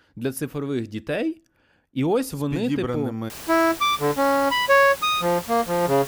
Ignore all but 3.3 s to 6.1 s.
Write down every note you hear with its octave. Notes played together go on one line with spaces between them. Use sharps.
E4
D6
D3
C#4
B5
C#5
D#6
F3
A#3
F3
C#3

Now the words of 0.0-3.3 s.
для цифрових дітей. І ось вони, типу,